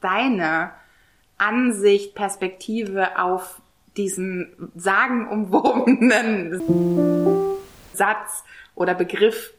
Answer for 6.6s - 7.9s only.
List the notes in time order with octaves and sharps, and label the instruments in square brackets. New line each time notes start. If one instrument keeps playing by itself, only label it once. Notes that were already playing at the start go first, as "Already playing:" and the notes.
Already playing: [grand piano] E4
F3
D4
G4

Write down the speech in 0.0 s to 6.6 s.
deine Ansicht, Perspektive auf diesen sagenumwobenen